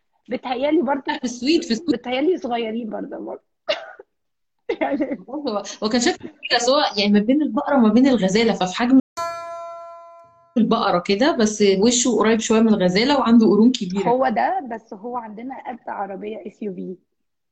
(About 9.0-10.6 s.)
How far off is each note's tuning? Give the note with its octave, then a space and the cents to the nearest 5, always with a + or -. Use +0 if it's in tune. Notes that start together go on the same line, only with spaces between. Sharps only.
E4 +45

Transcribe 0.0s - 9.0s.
بتهيألي برضه في السويد في السويد. بتهيألي صغيرين برضه برضه. يعني. هو هو كان شكله كده سواء يعني ما بين البقرة وما بين الغزالة ففي حجم